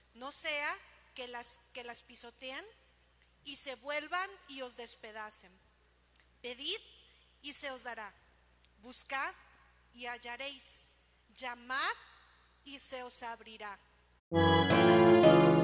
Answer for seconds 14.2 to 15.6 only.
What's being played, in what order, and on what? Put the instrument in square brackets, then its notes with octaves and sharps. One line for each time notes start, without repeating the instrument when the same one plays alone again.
[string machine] F#2 B5 G#6 [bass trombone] E3
[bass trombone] A2 [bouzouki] E3 C5 G5 [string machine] F4
[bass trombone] C#2 [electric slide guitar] E3 [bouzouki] D#5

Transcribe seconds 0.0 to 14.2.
no sea que las, que las pisotean y se vuelvan y os despedacen. Pedid y se os dará. Buscad y hallaréis. Llamad y se os abrirá.